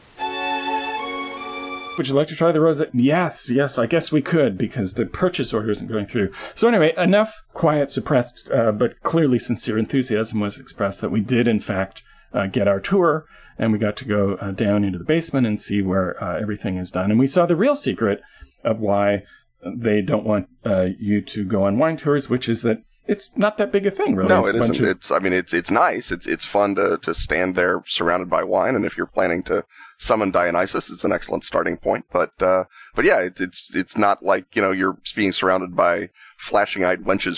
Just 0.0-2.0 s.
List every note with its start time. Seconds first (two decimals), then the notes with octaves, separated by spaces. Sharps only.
0.19 C#4 F#4 A4 A5
1.00 A#3 C#4 F#4 A4 C#6
1.40 D6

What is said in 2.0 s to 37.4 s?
Would you like to try the rosé? Yes, yes. I guess we could because the purchase order isn't going through. So anyway, enough quiet, suppressed, uh, but clearly sincere enthusiasm was expressed that we did in fact uh, get our tour and we got to go uh, down into the basement and see where uh, everything is done. And we saw the real secret of why they don't want uh, you to go on wine tours, which is that it's not that big a thing, really. No, it's it isn't. of- It's I mean it's it's nice. It's it's fun to to stand there surrounded by wine, and if you're planning to summon Dionysus, it's an excellent starting point. But uh, but yeah, it, it's it's not like you know you're being surrounded by flashing-eyed wenches